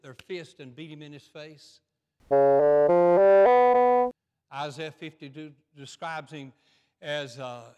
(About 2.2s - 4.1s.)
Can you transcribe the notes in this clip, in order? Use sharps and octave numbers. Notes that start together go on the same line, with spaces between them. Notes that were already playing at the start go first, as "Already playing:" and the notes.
C#3
D3
F3
G3
B3
B3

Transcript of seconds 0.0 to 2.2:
their fist and beat him in his face.